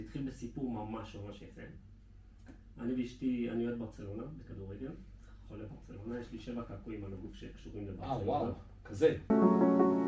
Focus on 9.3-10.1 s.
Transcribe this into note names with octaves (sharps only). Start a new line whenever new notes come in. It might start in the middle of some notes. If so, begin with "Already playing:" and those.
Already playing: A3 C#4 F#4
F#3
C#4
F#4